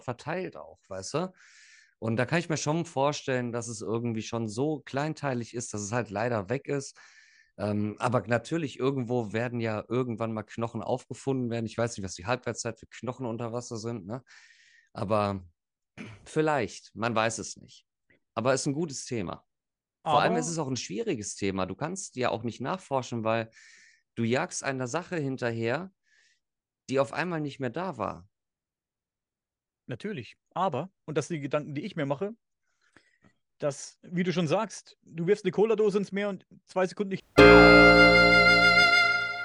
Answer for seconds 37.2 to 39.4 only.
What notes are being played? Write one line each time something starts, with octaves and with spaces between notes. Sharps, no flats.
A#1 D4 G#4 C5 F5